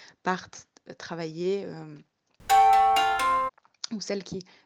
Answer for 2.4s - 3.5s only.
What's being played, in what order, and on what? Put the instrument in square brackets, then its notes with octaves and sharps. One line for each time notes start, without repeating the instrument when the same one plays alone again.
[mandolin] A3 G5
A3
F4
C4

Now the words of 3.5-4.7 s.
ou celles qui